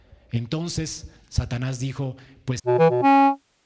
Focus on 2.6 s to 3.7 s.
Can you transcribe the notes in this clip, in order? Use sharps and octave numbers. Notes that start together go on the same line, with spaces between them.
B2
E3
B2
C#4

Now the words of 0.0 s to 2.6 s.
entonces Satanás dijo, pues